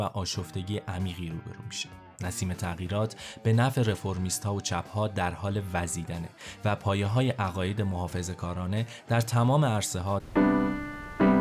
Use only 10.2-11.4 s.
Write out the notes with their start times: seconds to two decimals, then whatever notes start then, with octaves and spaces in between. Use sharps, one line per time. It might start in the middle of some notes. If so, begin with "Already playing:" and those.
10.35 C3 G3 B3 D4
11.20 C3 G3 B3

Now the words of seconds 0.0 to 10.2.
و آشفتگی عمیقی روبرو میشه نسیم تغییرات به نفع رفرمیست ها و چپ ها در حال وزیدنه و پایه های عقاید محافظ کارانه در تمام عرصه ها